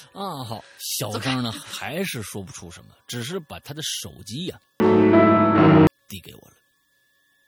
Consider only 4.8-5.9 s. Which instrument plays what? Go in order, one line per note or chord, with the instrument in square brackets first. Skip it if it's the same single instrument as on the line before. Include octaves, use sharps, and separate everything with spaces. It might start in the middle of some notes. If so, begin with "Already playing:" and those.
Already playing: [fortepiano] G#2 F#3 A3
[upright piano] E4
[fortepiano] G#1 F#2 D#3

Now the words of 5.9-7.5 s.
递给我了。